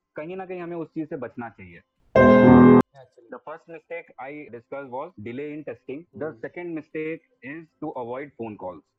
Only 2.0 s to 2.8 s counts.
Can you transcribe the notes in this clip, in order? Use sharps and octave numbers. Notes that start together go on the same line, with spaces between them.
E1 C5
E2 B2